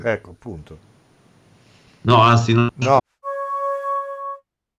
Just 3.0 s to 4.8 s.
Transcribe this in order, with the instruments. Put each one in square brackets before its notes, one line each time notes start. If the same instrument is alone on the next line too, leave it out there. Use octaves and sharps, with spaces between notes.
[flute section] C#5 C#6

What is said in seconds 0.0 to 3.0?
Ecco, appunto. No, anzi, no, no.